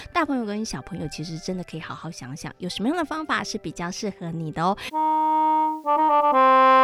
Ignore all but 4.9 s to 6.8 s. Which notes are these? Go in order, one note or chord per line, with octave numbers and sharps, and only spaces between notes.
D#4
D4
D#4
D4
D4
C4